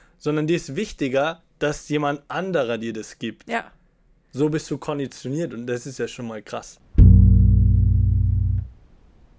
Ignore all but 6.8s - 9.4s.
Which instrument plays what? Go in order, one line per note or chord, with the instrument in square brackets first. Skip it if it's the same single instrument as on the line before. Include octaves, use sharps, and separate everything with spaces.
[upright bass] A#1 F#2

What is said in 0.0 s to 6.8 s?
sondern dir ist wichtiger, dass jemand anderer dir das gibt. Ja. So bist du konditioniert und das ist ja schon mal krass.